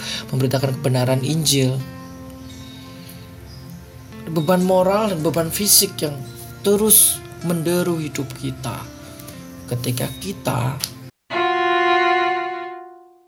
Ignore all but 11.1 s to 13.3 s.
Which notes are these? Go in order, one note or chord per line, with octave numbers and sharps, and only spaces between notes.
F4 F#4